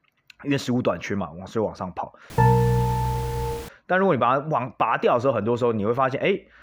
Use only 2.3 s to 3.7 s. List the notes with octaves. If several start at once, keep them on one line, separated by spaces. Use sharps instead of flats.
B1 A#4 A5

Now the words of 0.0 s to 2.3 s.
因为食物短缺嘛，往所以往上跑。